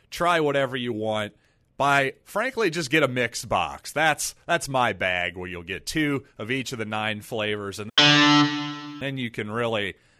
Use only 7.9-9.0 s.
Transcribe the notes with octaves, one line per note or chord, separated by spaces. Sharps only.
D3